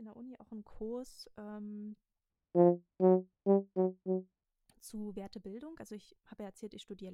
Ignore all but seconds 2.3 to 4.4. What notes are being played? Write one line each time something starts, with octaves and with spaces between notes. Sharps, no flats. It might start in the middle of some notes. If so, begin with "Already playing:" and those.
F3
F#3
G3
F#3
F#3